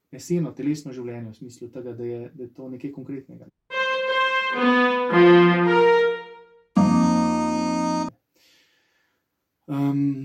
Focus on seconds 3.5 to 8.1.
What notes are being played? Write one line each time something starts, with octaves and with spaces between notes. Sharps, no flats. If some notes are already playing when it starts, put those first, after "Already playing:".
C5
C5
B3
F3
A#4
F2 A#3 D#4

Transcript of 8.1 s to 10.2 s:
Ne. Um,